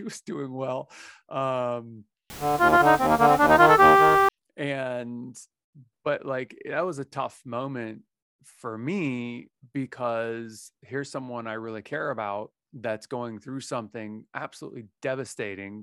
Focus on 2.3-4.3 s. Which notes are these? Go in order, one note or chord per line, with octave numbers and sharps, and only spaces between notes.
D3
D#2 F4
F4
D3
D#4
D#2 C4
A#3
D3 A#3
C4
D#2 D4
D#4
D#3 F4
A4
D#2 G4
D#3